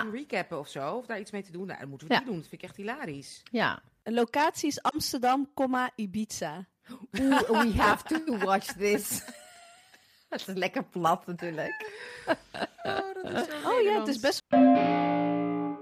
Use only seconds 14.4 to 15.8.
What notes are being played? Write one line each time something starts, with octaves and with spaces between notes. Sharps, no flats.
C4 D5 F5
D4 G#4